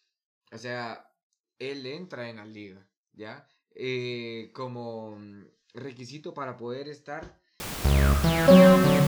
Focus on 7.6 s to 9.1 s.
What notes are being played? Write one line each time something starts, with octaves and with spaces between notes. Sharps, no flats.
C#2
E3
F#3 C4 C#5
D3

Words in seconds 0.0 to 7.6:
o sea, él entra en la liga, ¿ya? Eh, como requisito para poder estar